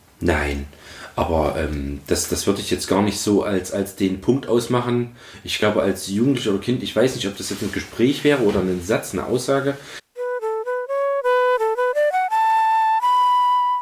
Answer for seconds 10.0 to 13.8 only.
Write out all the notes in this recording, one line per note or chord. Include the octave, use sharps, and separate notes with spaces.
B4
A4
B4
C#5
B4
A4
B4
D5
F#5
A5
B5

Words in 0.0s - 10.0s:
Nein, aber ähm, das, das würde ich jetzt gar nicht so als, als den Punkt ausmachen. Ich glaube, als Jugendlicher oder Kind, ich weiß nicht, ob das jetzt ein Gespräch wäre oder ein Satz, eine Aussage,